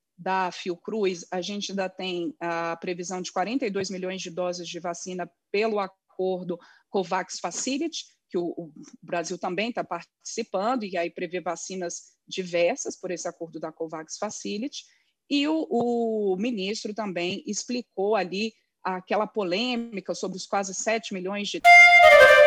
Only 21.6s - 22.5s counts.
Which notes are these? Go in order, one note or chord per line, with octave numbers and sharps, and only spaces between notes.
F5
D#5
D5
C5
D5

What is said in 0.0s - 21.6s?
da Fiocruz, a gente ainda tem a previsão de 42 milhões de doses de vacina pelo acordo COVAX Facility, que o, o Brasil também está participando, e aí prevê vacinas diversas por esse acordo da COVAX Facility, e o, o ministro também explicou ali aquela polêmica sobre os quase 7 milhões de